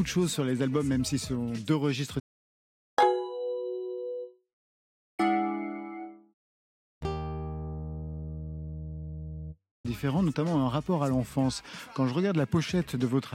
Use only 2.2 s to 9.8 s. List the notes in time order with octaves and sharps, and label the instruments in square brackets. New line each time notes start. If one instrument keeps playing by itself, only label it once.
[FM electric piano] F#4 B4 [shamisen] G#4 F5 G#5
[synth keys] G#3 D4 E4 F#5 C7 C#7
[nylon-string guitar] D#2 G4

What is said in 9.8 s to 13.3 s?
différents, notamment un rapport à l'enfance. Quand je regarde la pochette de votre